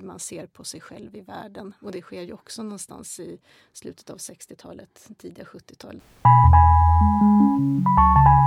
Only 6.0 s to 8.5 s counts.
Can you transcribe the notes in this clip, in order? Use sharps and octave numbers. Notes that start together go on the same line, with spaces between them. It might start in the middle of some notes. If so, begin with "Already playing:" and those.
B2 G#5 B5
E2
G#5 B5
E2
E2
G#3
G#3
C#4
C#3
F#3
B5
C#2 A5 C#6
C#3 A5
G#5 B5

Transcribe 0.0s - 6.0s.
man ser på sig själv i världen. Och det sker ju också någonstans i slutet av 60-talet, tidiga 70-talet.